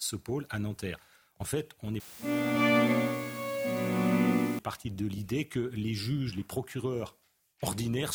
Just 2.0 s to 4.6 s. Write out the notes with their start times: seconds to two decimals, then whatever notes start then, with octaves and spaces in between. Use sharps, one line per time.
2.21 B2 A#3 D4
2.56 D5
2.92 C#5
3.63 A#2 F#3 B3 D4